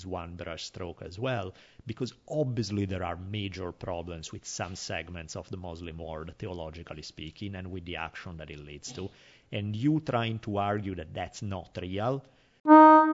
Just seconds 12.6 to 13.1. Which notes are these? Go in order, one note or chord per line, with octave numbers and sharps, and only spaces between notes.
D#4